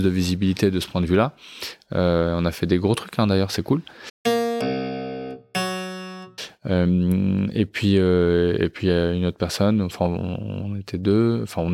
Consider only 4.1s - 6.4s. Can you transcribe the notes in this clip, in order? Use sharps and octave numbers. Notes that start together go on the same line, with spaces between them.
A#3
C2
F#3